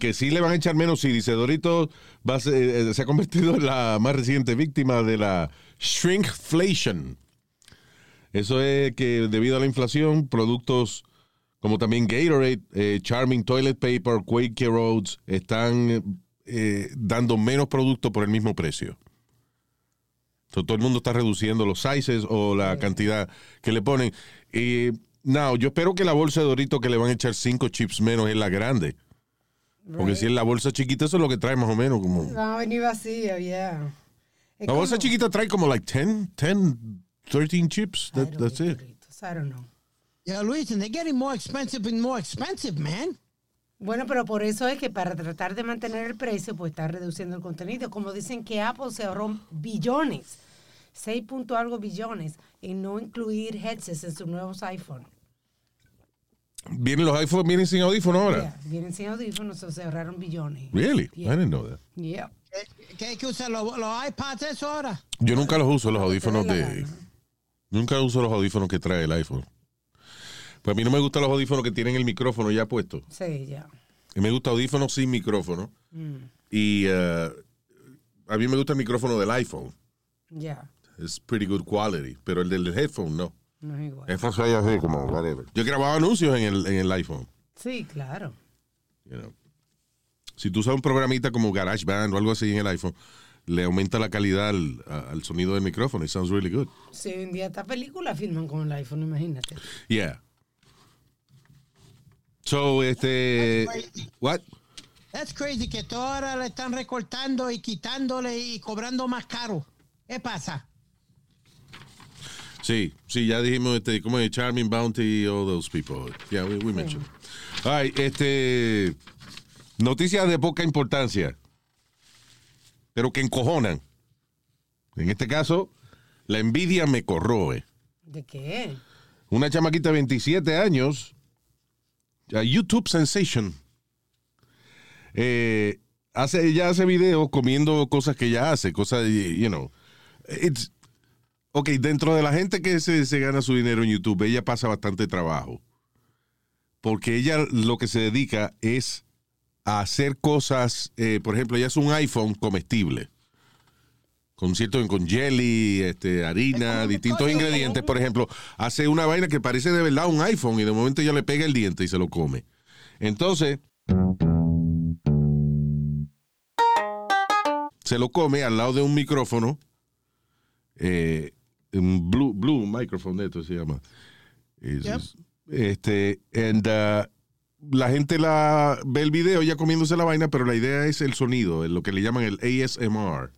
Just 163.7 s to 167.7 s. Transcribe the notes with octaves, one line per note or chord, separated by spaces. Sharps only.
E1 F#2
F1 E2
D2
A#4
G#3
G4
G#4
D4